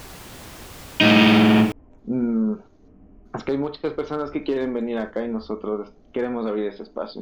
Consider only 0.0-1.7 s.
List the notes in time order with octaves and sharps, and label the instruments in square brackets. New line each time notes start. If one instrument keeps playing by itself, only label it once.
[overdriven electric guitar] A2 D#4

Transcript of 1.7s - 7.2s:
Mm, es que hay muchas personas que quieren venir acá y nosotros queremos abrir ese espacio.